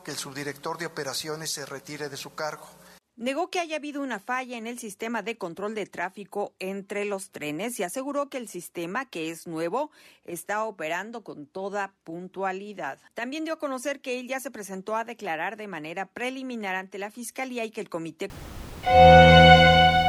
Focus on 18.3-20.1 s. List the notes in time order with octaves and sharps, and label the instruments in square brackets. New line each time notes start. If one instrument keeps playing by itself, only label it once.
[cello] E2 C5 [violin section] F#5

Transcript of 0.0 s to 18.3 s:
que el subdirector de operaciones se retire de su cargo. Negó que haya habido una falla en el sistema de control de tráfico entre los trenes y aseguró que el sistema, que es nuevo, está operando con toda puntualidad. También dio a conocer que él ya se presentó a declarar de manera preliminar ante la Fiscalía y que el Comité